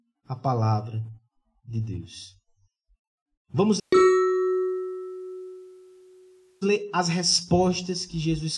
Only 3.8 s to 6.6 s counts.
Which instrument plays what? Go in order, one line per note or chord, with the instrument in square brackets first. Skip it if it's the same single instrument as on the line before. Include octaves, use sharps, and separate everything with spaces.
[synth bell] F#4 E6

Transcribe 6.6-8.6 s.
ler as respostas que Jesus